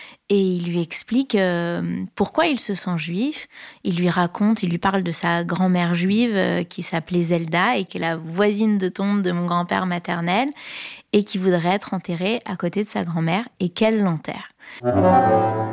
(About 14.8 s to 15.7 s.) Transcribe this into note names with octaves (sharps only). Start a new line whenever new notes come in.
B2
G2
F#3
C4
A2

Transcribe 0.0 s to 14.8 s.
et il lui explique euh, pourquoi il se sent juif. Il lui raconte, il lui parle de sa grand-mère juive qui s'appelait Zelda et qui est la voisine de tombe de mon grand-père maternel et qui voudrait être enterrée à côté de sa grand-mère et qu'elle l'enterre.